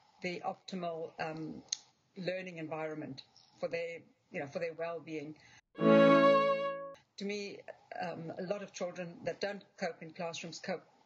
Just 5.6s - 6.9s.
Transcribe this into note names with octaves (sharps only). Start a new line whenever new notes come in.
E3 A3 C#4 C#5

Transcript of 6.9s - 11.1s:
To me, um, a lot of children that don't cope in classrooms cope